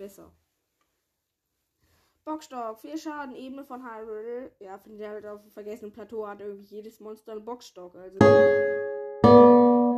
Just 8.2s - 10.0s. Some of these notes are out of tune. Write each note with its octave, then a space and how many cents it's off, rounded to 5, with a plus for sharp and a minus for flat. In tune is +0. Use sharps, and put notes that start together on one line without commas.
G#4 +0 C#5 +0
B3 -30 D5 -10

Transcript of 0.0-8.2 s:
besser. Bockstock, 4 Schaden, Ebene von Hyrule. Ja, findet ihr halt auf dem vergessenen Plateau hat irgendwie jedes Monster einen Bockstock, also